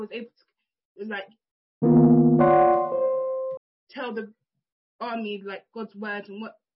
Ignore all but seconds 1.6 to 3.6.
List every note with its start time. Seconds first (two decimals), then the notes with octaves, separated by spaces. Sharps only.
1.82 D#3 A#3 B3 F4
2.38 F4 C#5 D5 F#5 C6
2.92 C5